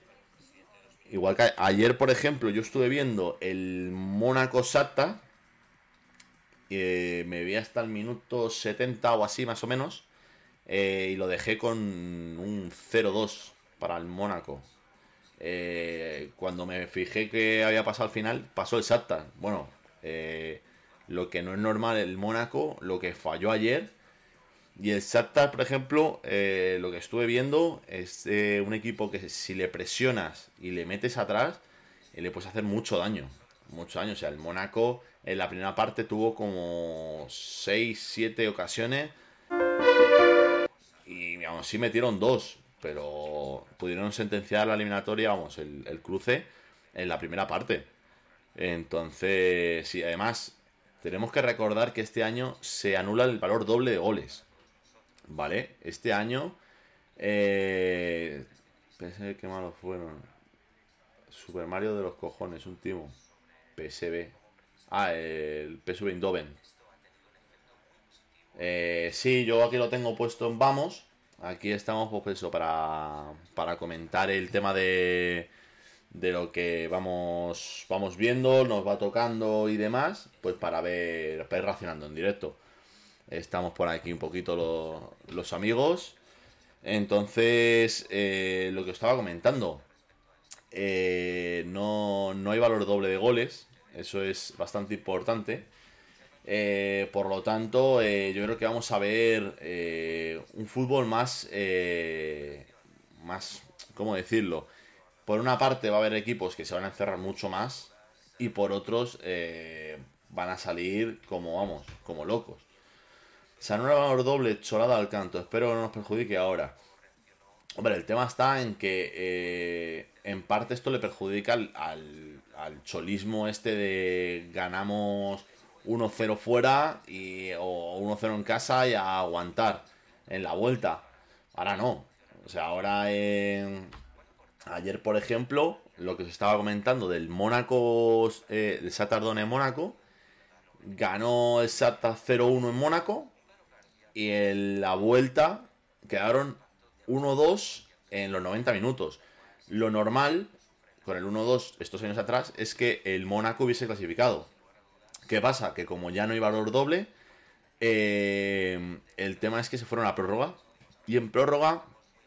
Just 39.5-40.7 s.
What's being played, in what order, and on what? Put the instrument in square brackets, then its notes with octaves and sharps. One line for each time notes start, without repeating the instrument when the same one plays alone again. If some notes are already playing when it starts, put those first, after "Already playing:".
Already playing: [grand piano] D4 F4
C5
[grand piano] D4 [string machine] B4
[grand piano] D4
[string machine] D5
[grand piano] F4
C5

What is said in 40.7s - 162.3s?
y aún así metieron dos, pero pudieron sentenciar la eliminatoria, vamos, el, cruce en la primera parte. Entonces, sí, además, tenemos que recordar que este año se anula el valor doble de goles. ¿Vale? Este año. Eh, pensé que malos fueron. Super Mario de los cojones, un timo. PSB. Ah, el PSV Eindhoven. Eh, sí, yo aquí lo tengo puesto en Vamos. Aquí estamos, pues eso, para, para comentar el tema de, de lo que vamos, vamos viendo, nos va tocando y demás, pues para ver, para ir racionando en directo. Estamos por aquí un poquito los amigos. Entonces, eh, lo que os estaba comentando, eh, no, no hay valor doble de goles, eso es bastante importante. Eh, por lo tanto, eh, yo creo que vamos a ver eh, un fútbol más, más, ¿cómo decirlo? por una parte va a haber equipos que se van a encerrar mucho más y por otros eh, van a salir como, vamos, como locos. Sanura valor doble, cholada al canto. Espero que no nos perjudique ahora. Hombre, el tema está en que eh, en parte esto le perjudica al, cholismo este de ganamos 1-0 fuera y, o 1-0 en casa y a aguantar en la vuelta. Ahora no. O sea, ahora en ayer, por ejemplo, lo que se estaba comentando del Mónaco, eh, de Satardone en Mónaco, ganó el Sata 0-1 en Mónaco y en la vuelta quedaron 1-2 en los 90 minutos. Lo normal, con el 1-2 estos años atrás, es que el Mónaco hubiese clasificado. ¿Qué pasa? Que como ya no hay valor doble, eh, el tema es que se fueron a prórroga. Y en prórroga